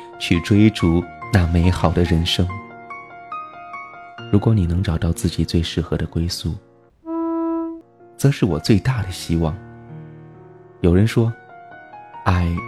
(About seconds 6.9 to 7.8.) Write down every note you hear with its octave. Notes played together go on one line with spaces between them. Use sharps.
E4